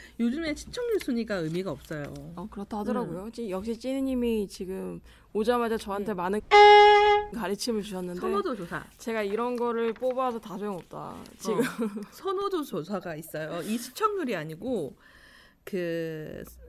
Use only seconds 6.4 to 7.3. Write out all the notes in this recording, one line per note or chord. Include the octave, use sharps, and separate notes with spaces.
G#4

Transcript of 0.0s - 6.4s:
요즘에 시청률 순위가 의미가 없어요. 어, 그렇다 하더라고요. 찌- 역시 찌니님이 지금 오자마자 저한테 많은